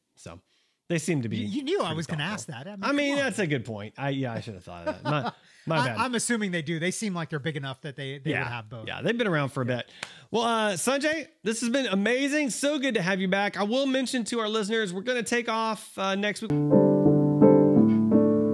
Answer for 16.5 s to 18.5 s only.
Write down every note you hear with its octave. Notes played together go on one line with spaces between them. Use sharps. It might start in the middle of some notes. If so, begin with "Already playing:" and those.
Already playing: D3
G3 D4 A4 C5
D3
G3 D4 A4 C5
A2
A3 D4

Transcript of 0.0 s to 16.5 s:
So they seem to be. You, knew I was going to ask that. I mean, I mean that's a good point. I yeah, I should have thought of that. My, my bad. I, am assuming they do. They seem like they're big enough that they they yeah, would have both. Yeah, they've been around for a bit. Well, uh, Sanjay, this has been amazing. So good to have you back. I will mention to our listeners, we're going to take off uh, next week.